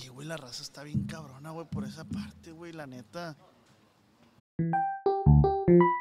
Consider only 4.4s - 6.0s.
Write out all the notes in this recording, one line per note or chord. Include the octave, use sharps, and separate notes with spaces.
E3
G5
G4
D2
G4
F3
B5